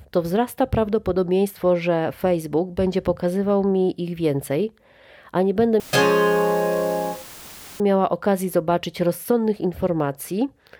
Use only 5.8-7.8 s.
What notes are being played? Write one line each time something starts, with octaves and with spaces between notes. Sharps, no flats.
F3 G#3 C#4 C5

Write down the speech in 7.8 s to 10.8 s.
miała okazji zobaczyć rozsądnych informacji